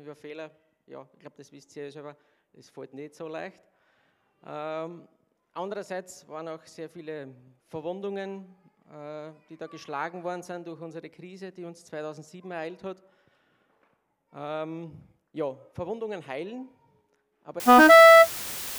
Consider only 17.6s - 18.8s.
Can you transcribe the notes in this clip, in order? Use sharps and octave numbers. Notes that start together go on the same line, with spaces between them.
B3
D#4
E5